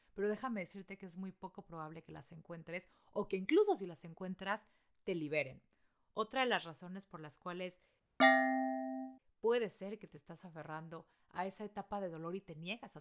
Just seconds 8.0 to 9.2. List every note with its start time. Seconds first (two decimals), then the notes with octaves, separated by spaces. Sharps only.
8.20 C4 E5 G5 A#6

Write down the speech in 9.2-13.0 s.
puede ser que te estás aferrando a esa etapa de dolor y te niegas a